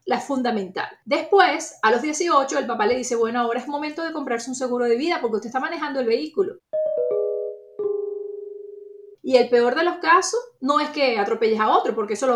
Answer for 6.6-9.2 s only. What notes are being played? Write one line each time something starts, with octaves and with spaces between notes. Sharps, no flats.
D#5
D5
B4
G#4
G#4
G4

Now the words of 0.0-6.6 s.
La es fundamental. Después, a los 18, el papá le dice, bueno, ahora es momento de comprarse un seguro de vida porque usted está manejando el vehículo.